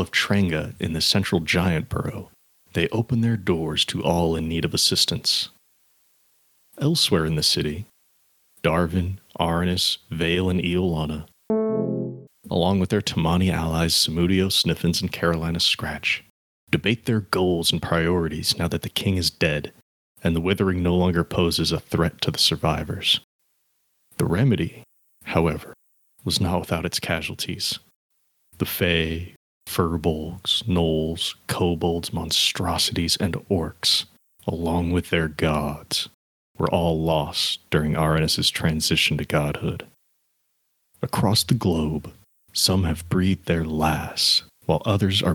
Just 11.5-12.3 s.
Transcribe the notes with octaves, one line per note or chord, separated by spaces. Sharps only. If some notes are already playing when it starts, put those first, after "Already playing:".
Already playing: A3
C3 F3 G#3